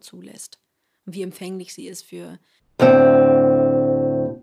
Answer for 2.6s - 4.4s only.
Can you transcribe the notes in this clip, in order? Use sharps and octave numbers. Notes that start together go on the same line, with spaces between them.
D2 A2 C4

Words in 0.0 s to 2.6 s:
zulässt. Und wie empfänglich sie ist für,